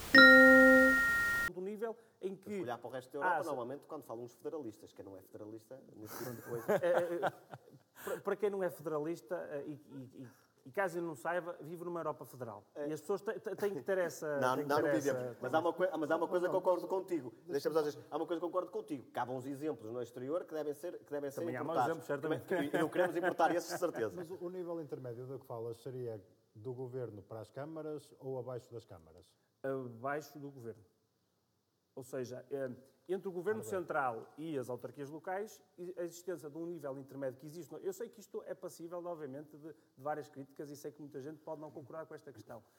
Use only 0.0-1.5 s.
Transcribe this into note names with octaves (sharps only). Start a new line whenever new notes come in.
C4 F6 A#6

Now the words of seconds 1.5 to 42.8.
do nível em que... Olhar para o resto da Europa, ah, normalmente, quando falam os federalistas, quem não é federalista, nesse tipo de coisa... É, é, é, para quem não é federalista, eh, e, e, E caso eu não saiba, vivo numa Europa Federal. É. E as pessoas têm que ter essa. Não, não, não vivemos. Mas há uma, mas há uma coisa que concordo contigo. Deixa-me dizer, há uma coisa que concordo contigo. Cabe uns exemplos no exterior que devem ser, que devem ser Também importados. Há exemplos, certamente. E não queremos importar esses, de certeza. Mas o nível intermédio do que falas seria do governo para as câmaras ou abaixo das câmaras? Abaixo do governo. Ou seja, eh, entre o Governo Central e as autarquias locais, a existência de um nível intermédio que existe. Eu sei que isto é passível, obviamente, de, de várias críticas e sei que muita gente pode não concordar com esta questão.